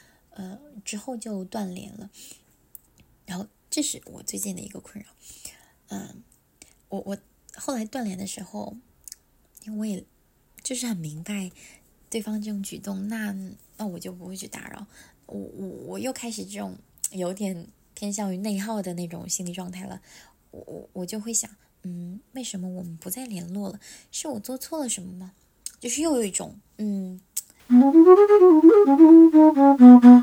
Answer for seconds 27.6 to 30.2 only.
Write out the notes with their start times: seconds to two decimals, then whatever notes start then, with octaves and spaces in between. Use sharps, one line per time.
27.69 B3
27.80 C#4
27.92 E4
28.04 F#4
28.15 G#4
28.27 G#4
28.39 F#4
28.50 D#4
28.62 E4
28.69 A#4
28.73 G#4
28.85 C#4
28.97 E4
29.04 D#4
29.08 E4
29.32 D#4
29.55 C#4
29.78 B3
30.01 B3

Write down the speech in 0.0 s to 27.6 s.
呃，之后就断联了。然后，这是我最近的一个困扰。嗯，我我后来断联的时候，因为我也就是很明白对方这种举动，那那我就不会去打扰。我我我又开始这种有点偏向于内耗的那种心理状态了。我我我就会想，嗯，为什么我们不再联络了？是我做错了什么吗？就是又有一种嗯，